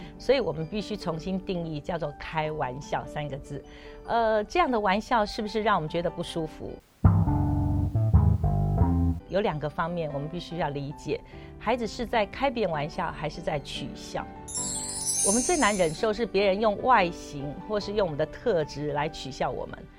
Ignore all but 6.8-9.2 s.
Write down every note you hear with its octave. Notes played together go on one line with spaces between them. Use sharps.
A1 G2 E3 F3
F#1 C#2 B2 D4
A2
D#2 G#2 C#3 E3
G1
E2 C4